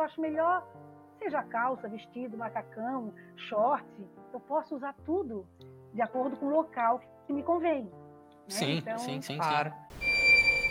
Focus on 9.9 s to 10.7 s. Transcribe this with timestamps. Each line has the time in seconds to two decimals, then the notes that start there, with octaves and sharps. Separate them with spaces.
10.03 D7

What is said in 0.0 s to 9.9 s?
acho melhor. Seja calça, vestido, macacão, short, eu posso usar tudo de acordo com o local que me convém. Né? Sim, então, sim, sim, claro.